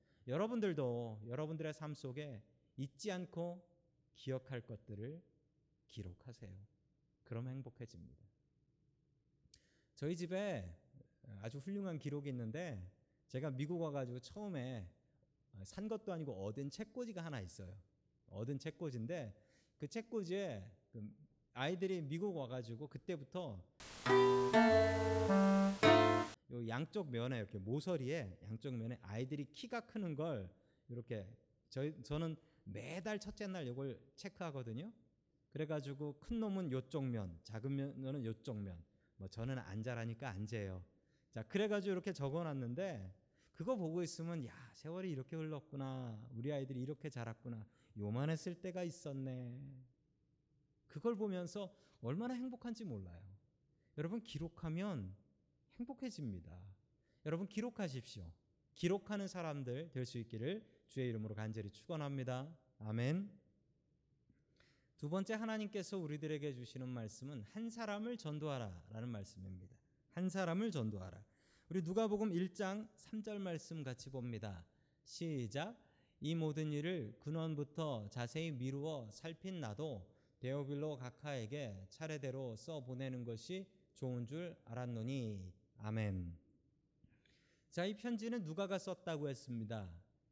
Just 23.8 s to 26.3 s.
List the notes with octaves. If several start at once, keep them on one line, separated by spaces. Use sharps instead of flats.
B2 G4
A3 A#3
F#2
G3
G#2 A3 D#4 F4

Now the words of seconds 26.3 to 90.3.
요 양쪽 면에 이렇게 모서리에 양쪽 면에 아이들이 키가 크는 걸 이렇게 저희 저는 매달 첫째 날 이걸 체크하거든요. 그래가지고 큰 놈은 요쪽 면, 작은 면은 요쪽 면. 뭐 저는 안 자라니까 안 재요. 자, 그래가지고 이렇게 적어놨는데 그거 보고 있으면 야 세월이 이렇게 흘렀구나. 우리 아이들이 이렇게 자랐구나. 요만했을 때가 있었네. 그걸 보면서 얼마나 행복한지 몰라요. 여러분 기록하면 행복해집니다. 여러분 기록하십시오. 기록하는 사람들 될 수 있기를 주의 이름으로 간절히 축원합니다. 아멘. 두 번째 하나님께서 우리들에게 주시는 말씀은 한 사람을 전도하라라는 말씀입니다. 한 사람을 전도하라. 우리 누가복음 1장 3절 말씀 같이 봅니다. 시작. 이 모든 일을 근원부터 자세히 미루어 살핀 나도 데오빌로 각하에게 차례대로 써 보내는 것이 좋은 줄 알았노니 아멘. 자, 이 편지는 누가가 썼다고 했습니다.